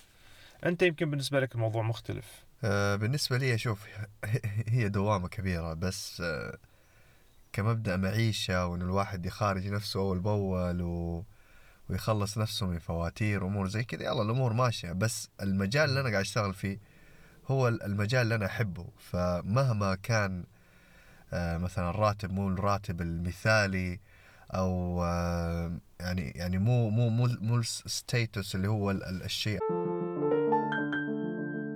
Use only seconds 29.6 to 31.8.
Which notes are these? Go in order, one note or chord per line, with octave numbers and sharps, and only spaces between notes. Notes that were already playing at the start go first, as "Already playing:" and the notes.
Already playing: A4
F3
F3
F3
D3
A4
D3 A#4
A3
A5
D3
G6
D3
D3 G6
A3
F3
D3
A3